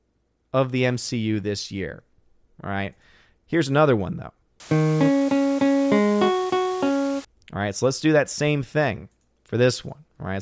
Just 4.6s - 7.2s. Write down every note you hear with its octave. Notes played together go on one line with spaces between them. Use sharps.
D#3
C#4
C#4
C#4
G#3
F#4
F#4
C#4